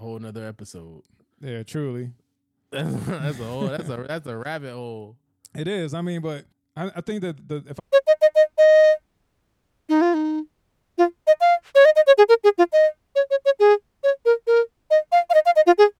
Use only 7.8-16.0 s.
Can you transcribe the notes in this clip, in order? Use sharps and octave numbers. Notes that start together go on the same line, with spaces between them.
C#5
D#5
D#5
D#5
D#5
D#4
F4
D#4
F4
D#5
F5
C#5
D#5
D#5
C#5
G#4
A#4
G#4
F4
D#5
C#5
C#5
C#5
G#4
C#5
A#4
A#4
D#5
F5
F5
D#5
F5
D#5
F4
G#4